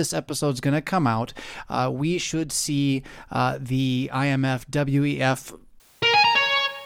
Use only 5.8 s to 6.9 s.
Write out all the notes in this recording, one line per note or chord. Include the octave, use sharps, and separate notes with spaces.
A#4
G#5
A#5
C#5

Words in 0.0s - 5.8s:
this episode is going to come out, uh, we should see uh, the IMF WEF